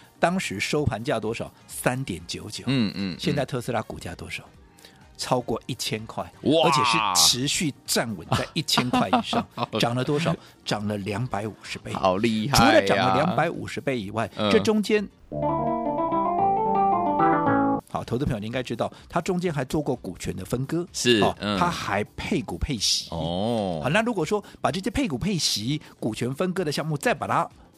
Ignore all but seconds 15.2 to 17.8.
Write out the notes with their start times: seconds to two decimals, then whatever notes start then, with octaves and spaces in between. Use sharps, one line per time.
15.32 D2
15.42 D4
15.49 E4
15.59 A#3
15.67 E4
15.85 C#3 D4
15.98 E4
16.12 G3 E4
16.25 F4
16.38 A1 G4
16.57 A4
16.66 G3
16.75 G4
16.92 A2 F4
17.06 D4
17.19 E3 G4
17.26 E4
17.32 D4
17.46 A1 C#4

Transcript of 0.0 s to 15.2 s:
当时收盘价多少？三点九九。嗯嗯。现在特斯拉股价多少？超过一千块，而且是持续站稳在 一千块以上，涨了多少？涨了两百五十倍，好厉害！除了涨了两百五十倍以外，这中间。